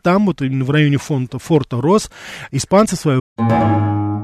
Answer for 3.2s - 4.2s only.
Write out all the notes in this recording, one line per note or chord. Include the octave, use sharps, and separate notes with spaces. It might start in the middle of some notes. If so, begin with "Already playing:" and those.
A#2
E2
G#2